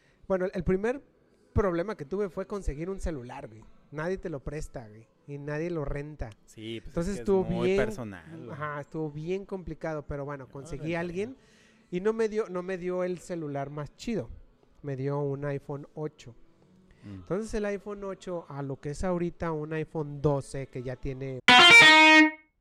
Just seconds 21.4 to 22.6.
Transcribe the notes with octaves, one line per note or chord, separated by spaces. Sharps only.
B3
F4
A#4
D#4